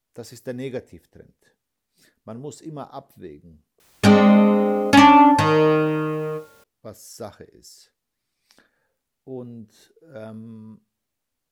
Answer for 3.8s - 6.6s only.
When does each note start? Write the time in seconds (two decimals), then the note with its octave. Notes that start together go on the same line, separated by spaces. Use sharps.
4.04 G#3 C4 D4
4.93 C#4 D4
5.38 D#3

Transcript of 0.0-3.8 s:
Das ist der Negativtrend. Man muss immer abwägen,